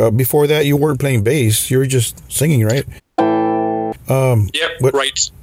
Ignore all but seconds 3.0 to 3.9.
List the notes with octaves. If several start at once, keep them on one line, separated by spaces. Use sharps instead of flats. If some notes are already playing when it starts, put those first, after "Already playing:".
A2 E3 G5 A5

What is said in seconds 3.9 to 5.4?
Um, Yeah, But- right.